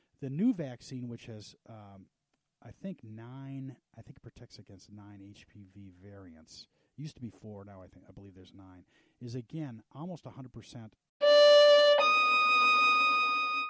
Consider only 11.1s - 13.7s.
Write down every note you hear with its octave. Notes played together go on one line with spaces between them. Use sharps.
D5
D#6